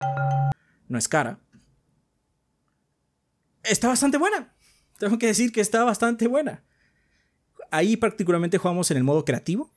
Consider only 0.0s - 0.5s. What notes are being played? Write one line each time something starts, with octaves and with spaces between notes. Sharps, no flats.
C#3 G5
C#3
G5